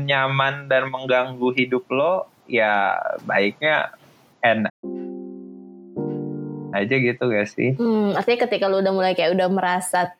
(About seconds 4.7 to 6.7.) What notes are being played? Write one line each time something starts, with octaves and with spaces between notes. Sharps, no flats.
G3 C4 F4
D3 G3 A#3 F4 A#4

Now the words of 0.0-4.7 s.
nyaman dan mengganggu hidup lo, ya baiknya end